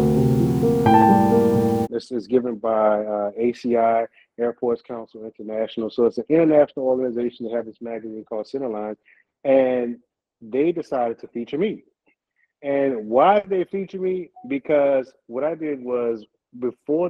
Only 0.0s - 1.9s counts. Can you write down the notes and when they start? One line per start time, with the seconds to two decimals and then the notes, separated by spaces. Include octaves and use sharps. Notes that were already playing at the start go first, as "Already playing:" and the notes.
Already playing: D2 C3 A#3
0.16 C3
0.39 F3
0.63 A#3
0.85 A2 G5
0.94 A5
1.01 G5
1.09 G3
1.32 A#3
1.55 A2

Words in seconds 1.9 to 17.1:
this is given by uh, ACI Airports Council International. So it's an international organization that has this magazine called Centerline, and they decided to feature me. And why did they feature me? Because what I did was before